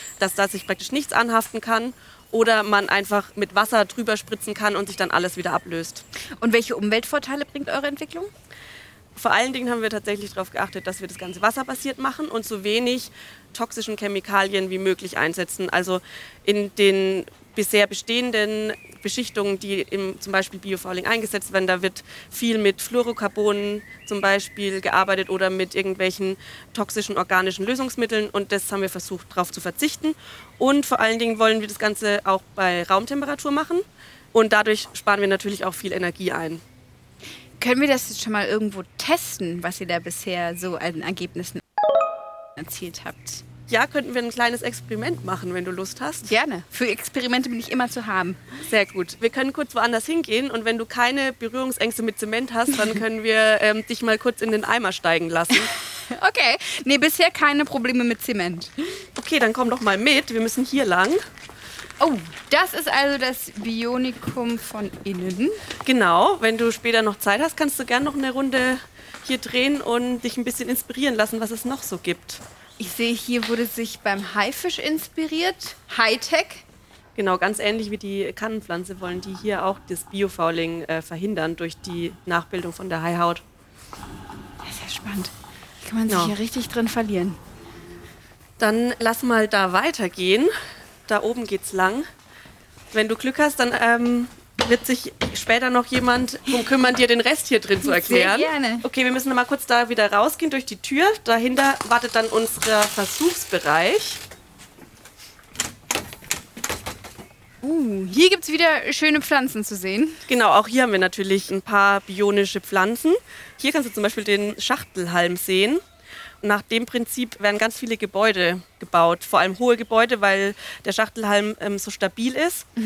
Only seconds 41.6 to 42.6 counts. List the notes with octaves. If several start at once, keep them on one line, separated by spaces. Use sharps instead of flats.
G#5
D#5
C#5
E5
D#6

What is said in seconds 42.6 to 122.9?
erzielt habt? Ja, könnten wir ein kleines Experiment machen, wenn du Lust hast. Gerne. Für Experimente bin ich immer zu haben. Sehr gut. Wir können kurz woanders hingehen und wenn du keine Berührungsängste mit Zement hast, dann können wir ähm, dich mal kurz in den Eimer steigen lassen. Okay. Nee, bisher keine Probleme mit Zement. Okay, dann komm doch mal mit. Wir müssen hier lang. Oh, das ist also das Bionikum von innen. Genau, wenn du später noch Zeit hast, kannst du gerne noch eine Runde hier drehen und dich ein bisschen inspirieren lassen, was es noch so gibt. Ich sehe, hier wurde sich beim Haifisch inspiriert. Hightech. Genau, ganz ähnlich wie die Kannenpflanze wollen die hier auch das Biofouling äh, verhindern durch die Nachbildung von der Haihaut. Das ist ja spannend. Hier kann man sich Ja. hier richtig drin verlieren. Dann lass mal da weitergehen. Da oben geht's lang. Wenn du Glück hast, dann ähm, wird sich später noch jemand drum kümmern, dir den Rest hier drin zu erklären. gerne. Okay, wir müssen mal kurz da wieder rausgehen durch die Tür. Dahinter wartet dann unser Versuchsbereich. Uh, hier gibt es wieder schöne Pflanzen zu sehen. Genau, auch hier haben wir natürlich ein paar bionische Pflanzen. Hier kannst du zum Beispiel den Schachtelhalm sehen. Nach dem Prinzip werden ganz viele Gebäude gebaut, vor allem hohe Gebäude, weil der Schachtelhalm ähm, so stabil ist,